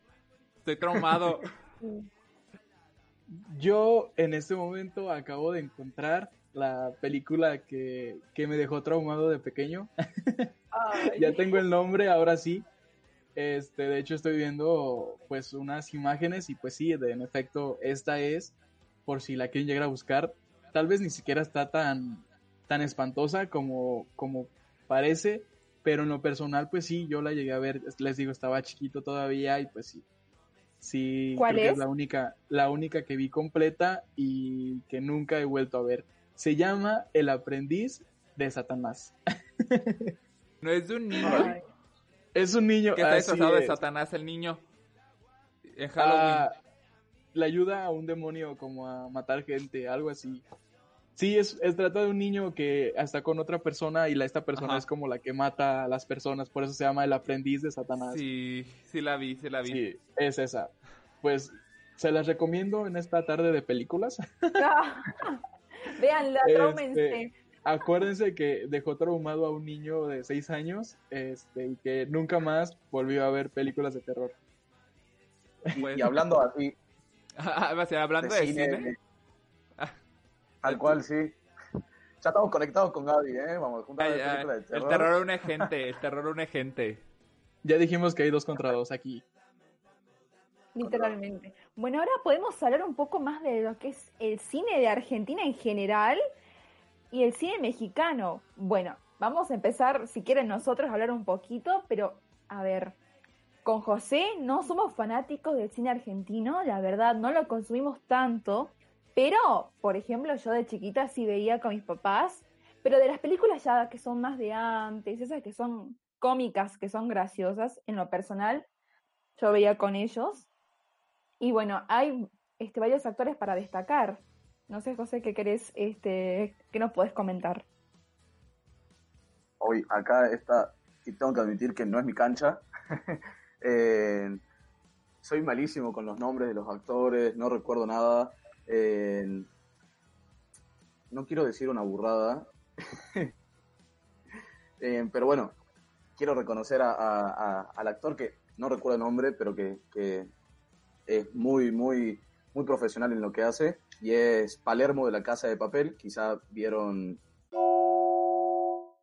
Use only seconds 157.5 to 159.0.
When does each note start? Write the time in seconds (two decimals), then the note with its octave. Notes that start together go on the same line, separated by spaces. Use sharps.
157.52 F4 C#5 E5 F#5 B5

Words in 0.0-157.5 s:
Estoy traumado. Yo en este momento acabo de encontrar la película que, me dejó traumado de pequeño. ya tengo el nombre, ahora sí. Este, de hecho estoy viendo pues unas imágenes y pues sí, en efecto, esta es, por si la quieren llegar a buscar, tal vez ni siquiera está tan, tan espantosa como, como parece, pero en lo personal pues sí, yo la llegué a ver, les digo, estaba chiquito todavía y pues sí, Sí, ¿Cuál es? es? la única, la única que vi completa y que nunca he vuelto a ver. Se llama El aprendiz de Satanás. ¿No es de un niño? es un niño. Que está disfrazado de Satanás el niño. En Halloween. Ah, le ayuda a un demonio como a matar gente, algo así. Sí, es, es trata de un niño que está con otra persona y la, esta persona es como la que mata a las personas, por eso se llama el aprendiz de Satanás. Sí, sí la vi, sí la vi. Sí, es esa. Pues se las recomiendo en esta tarde de películas. Veanla, este, acuérdense que dejó traumado a un niño de 6 años este, y que nunca más volvió a ver películas de terror. Y, hablando así. hablando de, cine. Tal cual, sí. Ya estamos conectados con Gaby, ¿eh? Vamos, juntos a ver películas de terror. El terror une gente, el terror une gente. Ya dijimos que hay dos contra dos aquí. Literalmente. Bueno, ahora podemos hablar un poco más de lo que es el cine de Argentina en general y el cine mexicano. Bueno, vamos a empezar, si quieren nosotros, a hablar un poquito, pero a ver, con José no somos fanáticos del cine argentino, la verdad, no lo consumimos tanto, pero, por ejemplo, yo de chiquita sí veía con mis papás, pero de las películas ya que son más de antes, esas que son cómicas, que son graciosas, en lo personal, yo veía con ellos. Y bueno, hay este, varios actores para destacar. No sé, José, ¿qué querés, este, qué nos podés comentar? Hoy, acá está, y tengo que admitir que no es mi cancha. Eh, soy malísimo con los nombres de los actores, no recuerdo nada. Eh, no quiero decir una burrada. Eh, pero bueno, quiero reconocer al actor que no recuerdo el nombre, pero que, que es muy, muy, muy profesional en lo que hace y es Palermo de la Casa de Papel. Quizá vieron